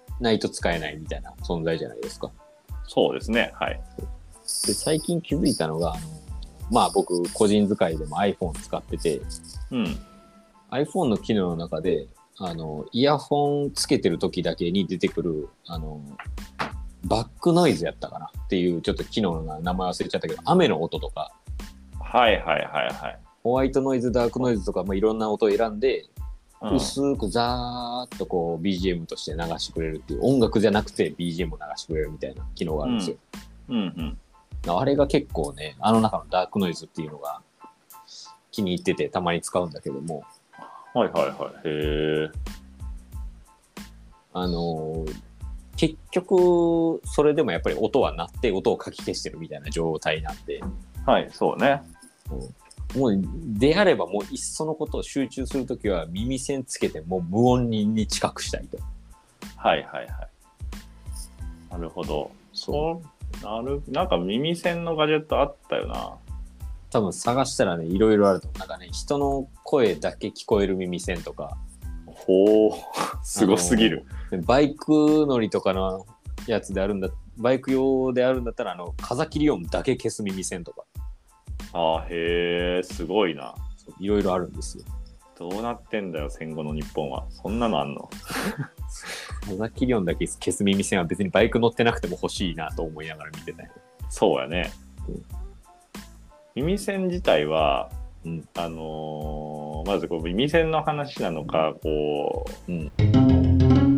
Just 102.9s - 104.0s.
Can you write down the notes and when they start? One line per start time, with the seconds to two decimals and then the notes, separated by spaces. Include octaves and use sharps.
102.99 G#2
103.14 C3 C4
103.29 F2
103.44 F2
103.60 C3
103.70 C4
103.75 C#4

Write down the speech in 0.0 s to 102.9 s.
ないと使えないみたいな存在じゃないですか。そうですね。はい。で、最近気づいたのが、あの、まあ僕、個人使いでも iPhone 使ってて、うん。iPhone の機能の中で、あの、イヤホンつけてる時だけに出てくる、あの、バックノイズやったかなっていう、ちょっと機能の名前忘れちゃったけど、雨の音とか、はいはいはいはい。ホワイトノイズ、ダークノイズとか、まあ、いろんな音を選んで、うん、薄くザーッとこう BGM として流してくれるっていう、音楽じゃなくて BGM を流してくれるみたいな機能があるんですよ。うんうん。あれが結構ね、あの中のダークノイズっていうのが気に入っててたまに使うんだけども、はいはいはい。へえ。あのー結局、それでもやっぱり音は鳴って音をかき消してるみたいな状態なんで、はい、そうね。もうであればもういっそのことを集中するときは耳栓つけてもう無音に近くしたいと。はいはいはい。なるほど。そう、なる、なんか耳栓のガジェットあったよな。多分探したらね、いろいろあると。なんかね、人の声だけ聞こえる耳栓とか、ほう、すごすぎる。バイク乗りとかのやつであるんだ、バイク用であるんだったら、あの、風切り音だけ消す耳栓とか、ああ、へえ、すごいな。いろいろあるんですよ。どうなってんだよ、戦後の日本は。そんなのあんの？風切り音だけ消す耳栓は別にバイク乗ってなくても欲しいなと思いながら見てたよ。そうやねうん。耳栓自体は、うんあのーまずこう耳栓の話なのか、こう、うん。